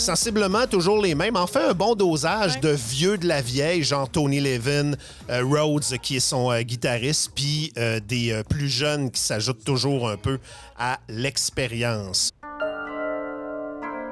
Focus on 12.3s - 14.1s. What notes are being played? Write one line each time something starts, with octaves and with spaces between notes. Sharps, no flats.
D4
G2 D3 D#5 F6
C5 E5 F#5
A#3 E4 C5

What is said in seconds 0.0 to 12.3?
Sensiblement toujours les mêmes. En fait, un bon dosage Ouais. de vieux de la vieille, genre Tony Levin, euh, Rhodes, qui est son guitariste, puis des plus jeunes qui s'ajoutent toujours un peu à l'expérience.